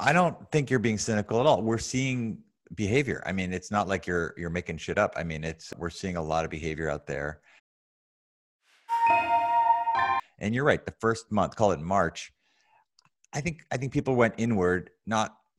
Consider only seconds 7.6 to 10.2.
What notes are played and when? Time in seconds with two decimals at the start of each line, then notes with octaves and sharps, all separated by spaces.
8.90 A#5
9.07 F5 D#7
9.95 G5 C6 A6